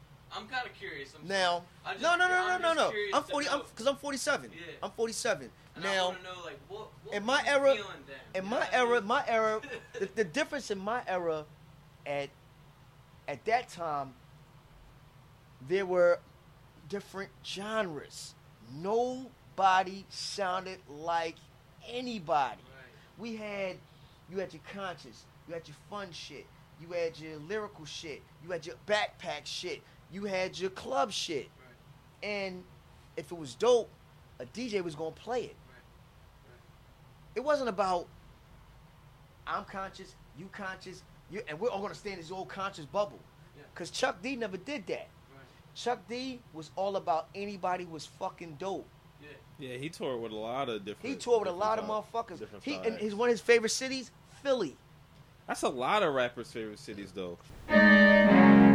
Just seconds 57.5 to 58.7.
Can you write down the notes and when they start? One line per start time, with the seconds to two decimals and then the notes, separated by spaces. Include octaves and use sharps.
57.71 G#3 A3 D#4 D5
58.28 C#3 F#3 G#3 A#3 C#4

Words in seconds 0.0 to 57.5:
I'm kind of curious. I'm now, sorry. I just- no, no, no, no, I'm no, no. I'm 40. I'm because I'm 47. Yeah. I'm 47. And I now, know like what, what in my era- then? in my know what I era, mean? my era, the, the difference in my era, at at that time, there were different genres. Nobody sounded like anybody. Right. We had, you had your conscious, you had your fun shit, you had your lyrical shit, you had your backpack shit, you had your club shit. And if it was dope, a DJ was gonna play it. It wasn't about I'm conscious, you conscious, you and we're all gonna stay in this old conscious bubble. Yeah. Cause Chuck D never did that. Chuck D was all about anybody was fucking dope. Yeah. Yeah, he toured with a lot of different. He toured with a lot of motherfuckers. He and styles. his one of his favorite cities, Philly. That's a lot of rappers' favorite cities, though.